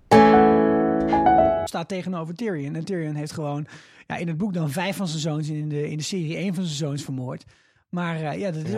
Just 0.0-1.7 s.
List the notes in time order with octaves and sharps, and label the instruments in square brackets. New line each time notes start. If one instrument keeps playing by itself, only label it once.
[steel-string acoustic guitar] E3 A3 C#4 [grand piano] G#5
[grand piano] F#5
G#5
F#5
E5